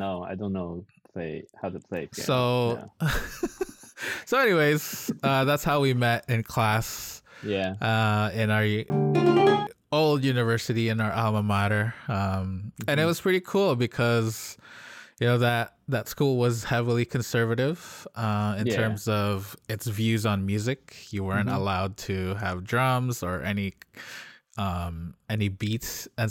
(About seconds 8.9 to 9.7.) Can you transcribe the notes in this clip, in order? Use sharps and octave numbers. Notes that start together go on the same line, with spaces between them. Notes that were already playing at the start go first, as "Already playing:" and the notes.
Already playing: D2 D3 G3
F4
F4
G4
G#4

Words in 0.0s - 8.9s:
no, I don't know play how to play. Piano. So, yeah. so anyways, uh, that's how we met in class. Yeah. Uh, in our